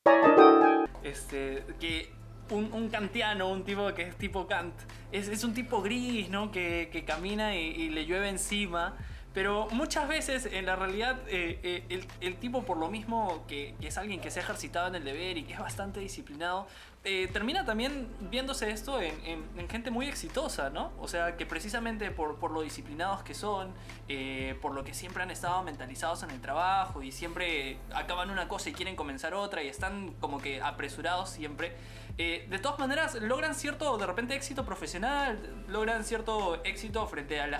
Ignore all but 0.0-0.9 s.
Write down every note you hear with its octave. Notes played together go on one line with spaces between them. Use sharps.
E4 C#5 D5 E5 G#5 A#5
D4 A#4 D#5 A5
E4 F#4 A4 A#4 G5 D#6
G5 G#5